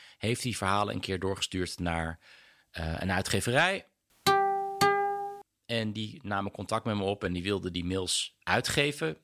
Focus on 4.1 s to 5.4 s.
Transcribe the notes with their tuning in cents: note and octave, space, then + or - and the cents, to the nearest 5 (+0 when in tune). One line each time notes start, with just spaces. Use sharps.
G4 +5
G4 +45